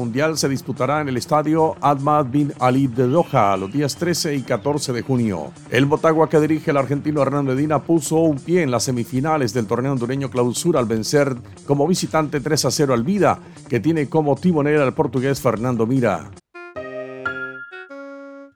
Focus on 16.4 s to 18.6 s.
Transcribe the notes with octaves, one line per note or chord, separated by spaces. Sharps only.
F4
C3 D#5
F6 G#6
F#4
C#4